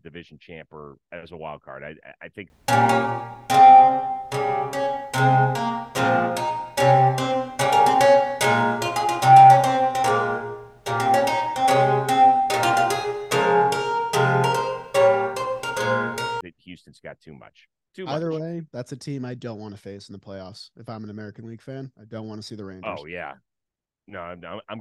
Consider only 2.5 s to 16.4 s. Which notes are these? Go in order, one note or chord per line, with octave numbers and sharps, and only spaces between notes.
A#2 G3 C#4
C#4
C#3 G3 C4
C#3 G3
C#4
C3 F3 G#3 C4
A#3
A#2 F3 G#3 C4
D#4
C3 G3 C#4
C4
C#3 G3 C#4
A#4
C4
C#4
A#2 F3 G#3 D#4
F4
G#4
F4
C3 G3 D#4
D#4
C#4
C4
C4
A#2 F3 G#3 A#3
A#2 G3 A#3
C4
C#4
D#4
C4
C3 F3 G#3 C#4
C4
A#2 G3 D#4
F4
F4
G#4
C#3 F3 G#3 A#4
A#4
C3 F3 G#3
A#4
C5
A#2 G3 C#5
C5
A#4
A#2 G#3 C5
A#4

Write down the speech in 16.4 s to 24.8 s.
that Houston's got too much. Too much. Either way, that's a team I don't want to face in the playoffs. If I'm an American League fan, I don't want to see the Rangers. Oh yeah, no, I'm I'm